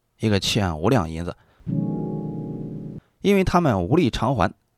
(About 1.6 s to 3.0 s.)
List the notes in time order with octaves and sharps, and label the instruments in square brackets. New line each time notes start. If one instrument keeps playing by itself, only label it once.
[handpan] B2 D3 D#3 F3 G#3 C#4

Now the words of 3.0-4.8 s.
因为他们无力偿还，